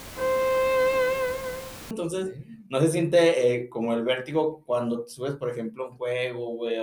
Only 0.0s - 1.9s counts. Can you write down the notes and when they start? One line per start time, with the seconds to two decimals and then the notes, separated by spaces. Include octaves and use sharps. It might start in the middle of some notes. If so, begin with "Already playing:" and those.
0.19 C5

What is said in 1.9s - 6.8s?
Entonces, no se siente eh, como el vértigo cuando subes, por ejemplo, un juego, güey, a